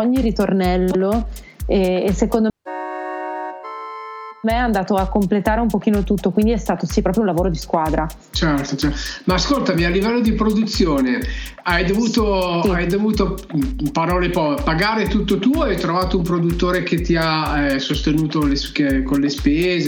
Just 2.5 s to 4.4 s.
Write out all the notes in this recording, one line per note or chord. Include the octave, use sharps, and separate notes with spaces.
D#4 F#4 C#5
A4 C6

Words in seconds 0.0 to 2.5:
ogni ritornello e, e, secondo